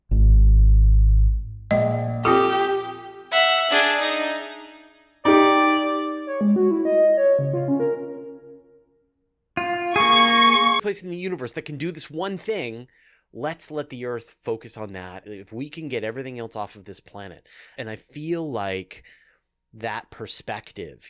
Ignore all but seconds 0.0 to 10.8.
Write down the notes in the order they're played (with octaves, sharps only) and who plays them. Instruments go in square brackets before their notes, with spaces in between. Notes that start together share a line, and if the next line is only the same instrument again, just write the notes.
[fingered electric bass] G#1
[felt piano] A#1 [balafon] D#5
[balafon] C4 F4 A4 [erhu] G4 [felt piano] D6 D#6
[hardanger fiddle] E5 F#5
D4 G#4
D#4
[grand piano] D#4 G4 [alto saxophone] D5
[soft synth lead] C#5
G#3
F#4
E4
D#5
C#5
C#3
F4
C#4
A#4
[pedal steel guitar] F4
[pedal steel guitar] A#3 G#4 [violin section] C#6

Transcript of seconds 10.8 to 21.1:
place in the universe that can do this one thing. Let's let the Earth focus on that. If we can get everything else off of this planet. And I feel like that perspective,